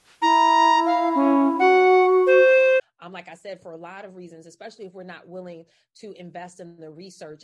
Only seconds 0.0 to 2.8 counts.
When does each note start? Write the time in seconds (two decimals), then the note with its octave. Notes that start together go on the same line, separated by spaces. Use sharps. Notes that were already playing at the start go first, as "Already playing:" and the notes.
0.22 E4 A#5
0.86 F5
1.15 C#4
1.59 F#4 F#5
2.27 C5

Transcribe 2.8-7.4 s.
Um, like I said, for a lot of reasons, especially if we're not willing to invest in the research.